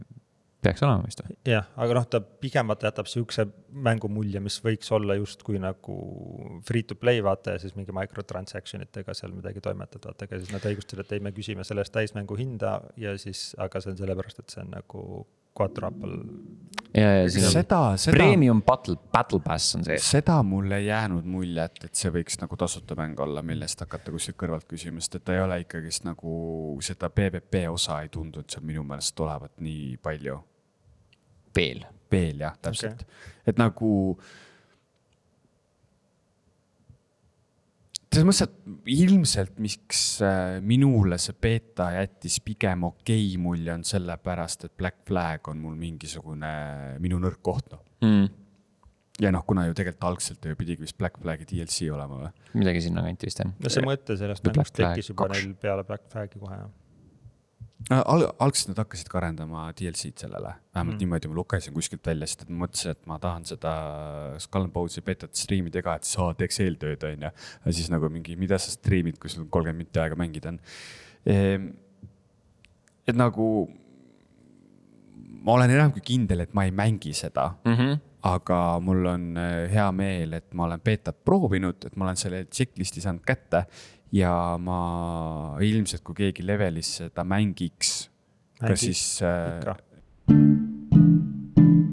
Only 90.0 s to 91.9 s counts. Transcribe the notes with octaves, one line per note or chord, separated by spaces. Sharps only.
D3 A3 D4
C#3 E3 G#3 D4
C#3 E3 G#3 D4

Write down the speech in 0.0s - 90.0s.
peaks olema vist või? jah, aga noh, ta pigem vaata jätab sihukese mängu mulje, mis võiks olla justkui nagu free to play vaata ja siis mingi microtransaction itega seal midagi toimetad, vaata, aga siis nad õigustasid, et ei, me küsime selle eest täismängu hinda ja siis, aga see on sellepärast, et see on nagu quattro Apple. ja, ja siin on seda, seda, premium battle, battle pass on sees. seda mul ei jäänud muljet, et see võiks nagu tasuta mäng olla, millest hakata kuskilt kõrvalt küsima, sest et ta ei ole ikkagist nagu seda PVP osa ei tundunud seal minu meelest olevat nii palju veel. veel jah, täpselt okay., et nagu. Selles mõttes, et ilmselt, miks äh, minule see beeta jättis pigem okei okay mulje, on sellepärast, et Black Flag on mul mingisugune minu nõrk koht noh. Mm, ja noh, kuna ju tegelikult algselt ju pidigi vist Black Flagi DLC olema või? midagi sinnakanti vist jah. no see mõte sellest mängust tekkis Flag juba neil peale Black Flagi kohe jah. Al-, algselt nad hakkasid ka arendama DLC-d sellele, vähemalt mm. Niimoodi ma lugesin kuskilt välja, sest et ma mõtlesin, et ma tahan seda Skull and Bones'i betat striimida ka, et siis aa, teeks eeltööd, on ju. ja siis nagu mingi, mida sa striimid, kui sul kolmkümmend minti aega mängida on ehm,. et nagu ma olen enam kui kindel, et ma ei mängi seda Mm -hmm. aga mul on äh, hea meel, et ma olen beetat proovinud, et ma olen selle checklist'i saanud kätte ja ma ilmselt, kui keegi levelis seda mängiks kas siis äh,